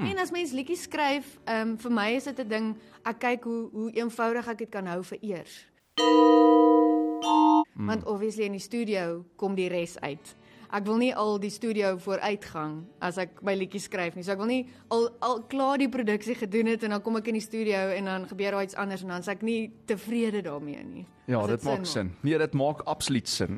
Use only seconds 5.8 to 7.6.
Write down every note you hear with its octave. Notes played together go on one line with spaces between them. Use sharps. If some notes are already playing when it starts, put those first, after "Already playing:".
D#4 A#4 B4 F5 B5
D#4 F5 A5 A#5 C6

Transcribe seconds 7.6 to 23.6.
Hmm. Want obviously in die studio kom die res uit. Ek wil nie al die studio vooruitgang as ek my liedjies skryf nie. So ek wil nie al al klaar die produksie gedoen het en dan kom ek in die studio en dan gebeur daar iets anders en dan is ek nie tevrede daarmee nie. Ja, As dit maak sin. Nee, dit maak absoluut sin.